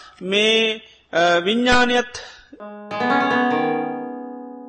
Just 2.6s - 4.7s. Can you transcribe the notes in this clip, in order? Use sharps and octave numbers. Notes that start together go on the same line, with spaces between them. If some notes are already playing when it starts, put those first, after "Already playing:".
Already playing: G#3
G#3
B3
C#4
C#4
B3
D#3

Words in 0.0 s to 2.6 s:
මේ විඤ්ඥානයත්